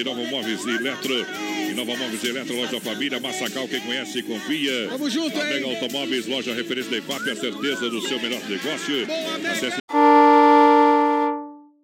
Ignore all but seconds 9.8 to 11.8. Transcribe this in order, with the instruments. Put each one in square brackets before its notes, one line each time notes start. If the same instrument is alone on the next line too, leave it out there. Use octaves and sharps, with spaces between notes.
[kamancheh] D4 A#4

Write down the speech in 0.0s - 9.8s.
em Nova Móveis e Eletro. Nova Móveis e Eletro, loja da família, Massacal, quem conhece e confia. Tamo junto, a Mega hein? Automóveis, loja referência da IFAP, a certeza do seu melhor negócio. Acesse